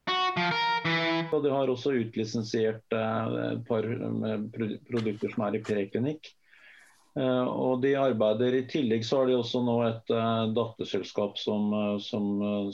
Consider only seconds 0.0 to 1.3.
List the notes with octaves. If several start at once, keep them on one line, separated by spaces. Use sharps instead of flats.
F#4
F3
A#4
E3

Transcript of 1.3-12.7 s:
Og de har også utlisensiert et par produkter som er i preklinikk. Og de arbeider I tillegg så har de også nå et datterselskap som, som